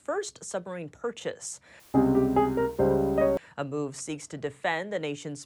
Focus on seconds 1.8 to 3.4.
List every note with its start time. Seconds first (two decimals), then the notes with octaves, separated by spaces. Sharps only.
1.94 C#2 C3 G3 G#4
2.15 G4
2.36 G#4
2.57 A#4
2.78 C#2 C#3 G3 C5
3.18 D#5
3.21 C#5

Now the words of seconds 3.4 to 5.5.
A move seeks to defend the nation's